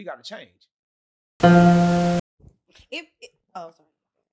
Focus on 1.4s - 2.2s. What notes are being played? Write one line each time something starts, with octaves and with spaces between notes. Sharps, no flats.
F3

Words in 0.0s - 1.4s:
We got to change.